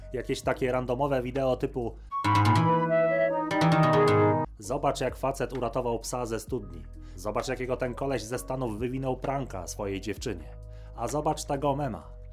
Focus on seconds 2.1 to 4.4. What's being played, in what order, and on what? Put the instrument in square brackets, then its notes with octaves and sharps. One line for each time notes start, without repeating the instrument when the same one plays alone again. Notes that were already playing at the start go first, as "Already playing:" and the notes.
Already playing: [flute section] C#6
[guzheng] G#2 [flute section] B5
[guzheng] G#2
[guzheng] A#2 [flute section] B5
[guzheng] E3
[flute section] B4
E5
C#5
D#4
[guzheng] G3 [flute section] D#4
[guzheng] E3
[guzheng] D#3 [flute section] D#4
[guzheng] B2
[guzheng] B2 [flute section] G#4
[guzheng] G#2
[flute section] D#4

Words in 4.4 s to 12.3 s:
Zobacz jak facet uratował psa ze studni. Zobacz jakiego ten koleś ze Stanów wywinął pranka swojej dziewczynie. A zobacz tego mema.